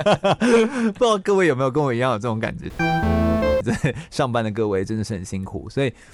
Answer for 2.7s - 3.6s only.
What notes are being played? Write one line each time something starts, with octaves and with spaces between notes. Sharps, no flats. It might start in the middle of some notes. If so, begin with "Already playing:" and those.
E3 G5
E2 A3
D2 C5